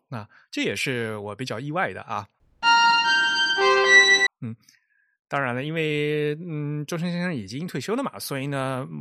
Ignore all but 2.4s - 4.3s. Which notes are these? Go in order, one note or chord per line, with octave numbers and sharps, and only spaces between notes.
A#5 F6
G6
G4 C5
B6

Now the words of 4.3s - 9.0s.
嗯，当然了，因为嗯，周深先生已经退休了嘛，所以呢，